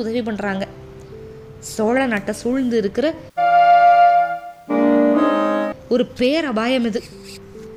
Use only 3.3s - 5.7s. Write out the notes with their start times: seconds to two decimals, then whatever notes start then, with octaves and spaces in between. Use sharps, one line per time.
3.37 E3 D5 F5
4.69 E3 G#3 A#3 D4
5.15 G#3 C4 C#4 D#4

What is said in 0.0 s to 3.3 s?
உதவி பண்ணுறாங்க சோழ நாட்டை சூழ்ந்து இருக்கிற